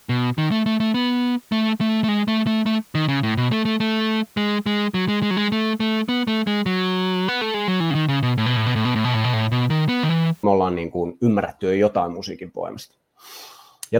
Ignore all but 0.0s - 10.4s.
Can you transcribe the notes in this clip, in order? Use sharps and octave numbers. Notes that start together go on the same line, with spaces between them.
B2
D#3
A3
A3
A3
B3
A3
A3
A3
G#3
A3
A3
A3
D#3
C#3
A2
B2
A3
A3
A3
G#3
G#3
F#3
G#3
G#3
F#3
G#3
A3
A3
B3
A3
G#3
F#3
B3
A3
G#3
F#3
E3
C#3
D#3
C#3
B2
A2
B2
A2
B2
A2
B2
A2
B2
A2
B2
A2
B2
D#3
B3
D#3
E3